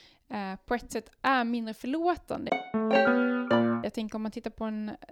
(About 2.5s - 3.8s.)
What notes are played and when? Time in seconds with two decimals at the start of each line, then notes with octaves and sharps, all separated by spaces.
2.52 F#5
2.74 A3
2.91 G4 C#5 G5
3.05 B3 F6
3.51 A#2 D5 B5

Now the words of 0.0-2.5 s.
eh, på ett sätt är mindre förlåtande.